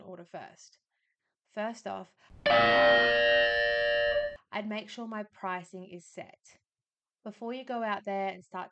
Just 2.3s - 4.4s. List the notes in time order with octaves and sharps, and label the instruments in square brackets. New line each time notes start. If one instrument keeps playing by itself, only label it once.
[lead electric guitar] D5 F5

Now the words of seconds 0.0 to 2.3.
order first. First off,